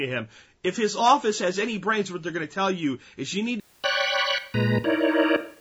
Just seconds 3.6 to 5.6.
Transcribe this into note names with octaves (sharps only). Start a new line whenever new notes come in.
C#5 D5 G5 B5 C#6 F#6
A#2 G#3 B4 A#5
D#4 E4 A#4 C#5 D5